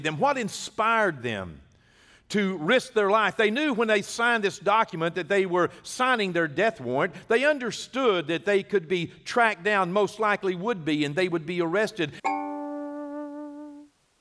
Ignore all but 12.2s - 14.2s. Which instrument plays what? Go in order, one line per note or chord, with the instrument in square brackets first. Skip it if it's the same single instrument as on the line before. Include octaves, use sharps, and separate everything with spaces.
[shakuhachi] D4 [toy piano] G4 G5 A5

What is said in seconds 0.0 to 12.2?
them? What inspired them? to risk their life. They knew when they signed this document that they were signing their death warrant. They understood that they could be tracked down, most likely would be, and they would be arrested